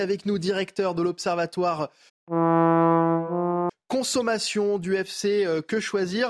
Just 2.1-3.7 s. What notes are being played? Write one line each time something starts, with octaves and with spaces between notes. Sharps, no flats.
E3
F3